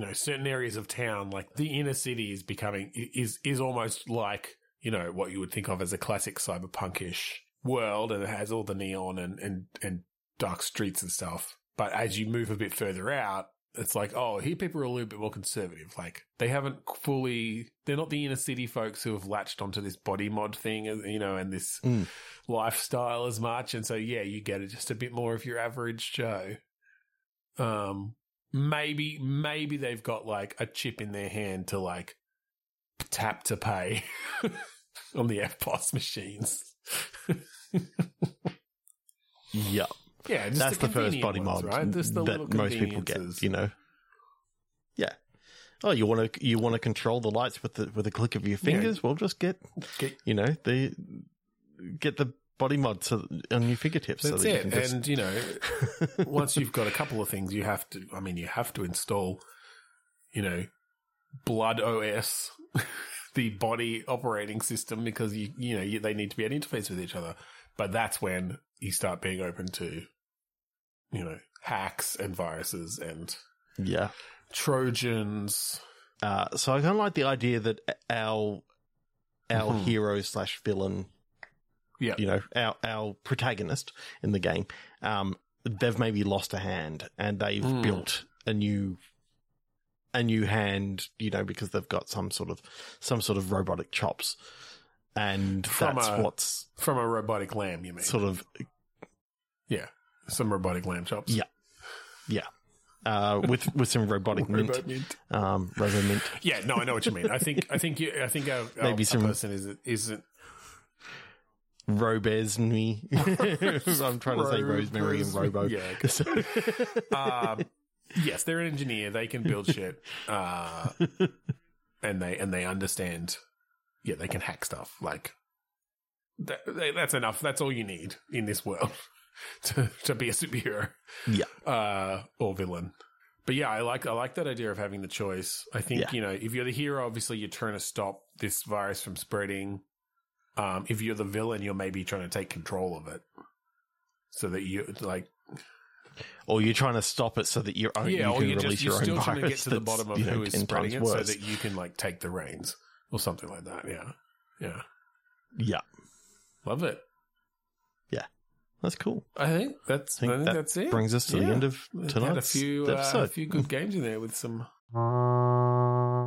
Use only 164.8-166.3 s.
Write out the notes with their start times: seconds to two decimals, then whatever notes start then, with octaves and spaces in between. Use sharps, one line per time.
164.92 A#2
165.12 B2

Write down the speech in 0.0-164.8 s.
know, certain areas of town, like the inner city is becoming is is almost like you know what you would think of as a classic cyberpunkish world, and it has all the neon and and and dark streets and stuff. But as you move a bit further out, it's like, oh, here people are a little bit more conservative. Like they haven't fully, they're not the inner city folks who have latched onto this body mod thing, uh, you know, and this Mm. lifestyle as much. And so, yeah, you get it just a bit more of your average Joe. Um, maybe, maybe they've got like a chip in their hand to like tap to pay on the EFTPOS machines. Yeah, Yeah, just that's the, first body ones, mod right? The that most people get. You know, yeah. Oh, you want to you want to control the lights with the with a click of your fingers? Well, just get Get- you know the get the body mod so, on your fingertips. so That's that it. just- And you know, once you've got a couple of things, you have to. I mean, you have to install, you know, Blood OS, the body operating system, because you you know you, they need to be at interface with each other. But that's when you start being open to, you know, hacks and viruses and yeah. Trojans. Uh, so I kind of like the idea that our our Mhm. hero slash villain, Yeah, you know, our our protagonist in the game, um, they've maybe lost a hand and they've Mm. built a new a new hand, you know, because they've got some sort of some sort of robotic chops, and From that's a- what's from a robotic lamb. You mean? sort of yeah, some robotic lamb chops. Yeah. yeah. Uh, with with some robotic mint, Robo mint. um, robo mint. Yeah, no, I know what you mean. I think, I think, you, I think our, our Maybe some- person is isn't Robesme. I'm trying to say rosemary and robo. Yeah. um, yes, they're an engineer. They can build shit, uh, and they and they understand. Yeah, they can hack stuff. Like that, that's enough. That's all you need in this world to to be a superhero yeah. uh, or villain. But yeah, I like I like that idea of having the choice. I think Yeah. you know if you're the hero, obviously you're trying to stop this virus from spreading. Um, if you're the villain, you're maybe trying to take control of it, so that you like Or you're trying to stop it so that you're own, yeah, you or you're release just you're your still trying to get to the bottom of you know, who is 10 spreading it, so that you can like take the reins or something like that. Yeah, yeah, yeah, love it. Yeah, that's cool. I think that's I I think, think that that's it. brings us to the end of tonight's had a few uh, a few good games in there with some